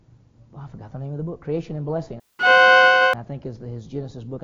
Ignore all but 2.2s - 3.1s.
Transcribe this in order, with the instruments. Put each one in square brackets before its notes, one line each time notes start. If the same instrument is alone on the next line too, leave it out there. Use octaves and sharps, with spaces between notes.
[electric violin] C5 F#5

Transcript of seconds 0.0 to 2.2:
Oh, I forgot the name of the book. Creation and Blessing.